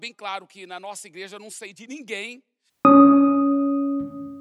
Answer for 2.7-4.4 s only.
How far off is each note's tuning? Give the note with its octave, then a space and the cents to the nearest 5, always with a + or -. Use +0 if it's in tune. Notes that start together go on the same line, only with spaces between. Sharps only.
C#4 +15 D#6 +0